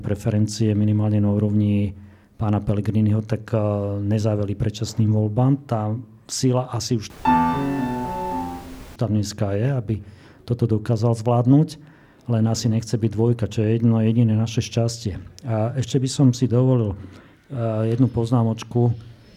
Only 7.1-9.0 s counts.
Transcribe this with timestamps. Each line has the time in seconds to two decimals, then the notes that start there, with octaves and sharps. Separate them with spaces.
7.25 E2 A5
7.52 C#3 F#3
7.78 B2
8.05 F#3
8.31 F2